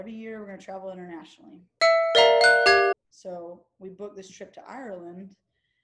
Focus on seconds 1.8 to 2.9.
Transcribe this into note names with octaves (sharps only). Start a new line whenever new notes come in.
E5 E6 C#7
A#4 D5 E5 F5 A#5
F5 F#6
G4 F5 G#6